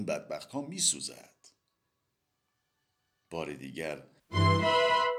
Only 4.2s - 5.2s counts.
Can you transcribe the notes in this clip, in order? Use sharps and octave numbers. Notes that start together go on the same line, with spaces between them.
G2 E3 C6
B4 E5 B5 C6